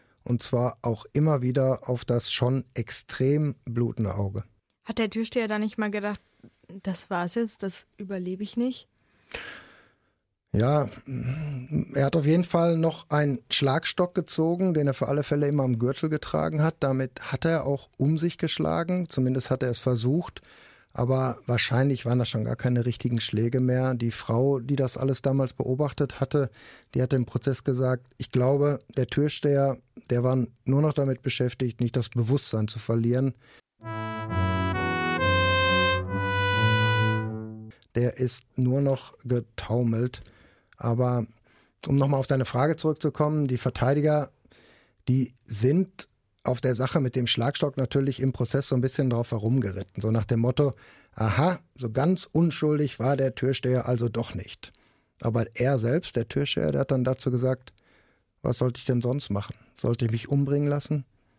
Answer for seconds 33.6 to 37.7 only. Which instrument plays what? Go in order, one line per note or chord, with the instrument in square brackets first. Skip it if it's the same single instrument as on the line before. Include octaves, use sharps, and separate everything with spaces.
[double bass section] A2 [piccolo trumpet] E4
[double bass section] F#2 [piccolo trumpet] E4
[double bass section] E2 [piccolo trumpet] F#4
[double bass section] F#2 [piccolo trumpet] C5
[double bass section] F#2
[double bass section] G2 [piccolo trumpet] B4
[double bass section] A2
A2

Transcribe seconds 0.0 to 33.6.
und zwar auch immer wieder auf das schon extrem blutende Auge. Hat der Türsteher da nicht mal gedacht, das war's jetzt, das überlebe ich nicht? Ja, er hat auf jeden Fall noch einen Schlagstock gezogen, den er für alle Fälle immer am Gürtel getragen hat. Damit hat er auch um sich geschlagen, zumindest hat er es versucht. Aber wahrscheinlich waren das schon gar keine richtigen Schläge mehr. Die Frau, die das alles damals beobachtet hatte, die hat im Prozess gesagt, ich glaube, der Türsteher, der war nur noch damit beschäftigt, nicht das Bewusstsein zu verlieren